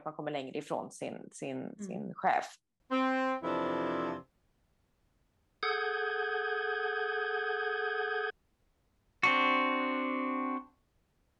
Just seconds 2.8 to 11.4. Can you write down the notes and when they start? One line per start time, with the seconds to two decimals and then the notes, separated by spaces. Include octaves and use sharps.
2.91 C4
3.43 F2 C3 E3 F3 D4 E4
5.63 G#4 A4 F#5 D#6 G6 G#6
9.23 C4 D4 F#4